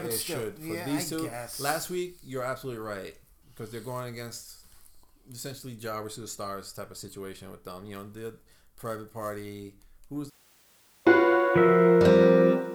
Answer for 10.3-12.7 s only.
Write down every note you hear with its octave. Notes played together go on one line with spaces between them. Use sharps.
F4 F#4 B4 C#5
F3 A#4 E5
G3 C4